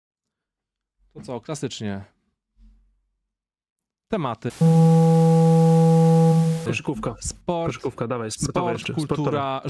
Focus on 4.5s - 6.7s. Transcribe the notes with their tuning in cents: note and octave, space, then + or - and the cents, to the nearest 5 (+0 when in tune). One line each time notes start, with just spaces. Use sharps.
E3 -15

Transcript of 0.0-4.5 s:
To co, klasycznie. Tematy.